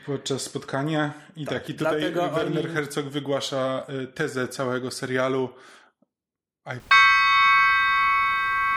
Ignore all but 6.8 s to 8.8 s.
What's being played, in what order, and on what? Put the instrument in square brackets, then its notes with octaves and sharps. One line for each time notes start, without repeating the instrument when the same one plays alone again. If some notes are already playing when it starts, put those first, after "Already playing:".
[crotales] C#6 E6 G6 B6 C#7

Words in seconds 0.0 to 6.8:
podczas spotkania. I tak, i tutaj dlatego Werner oni- Herzog wygłasza e, tezę całego serialu I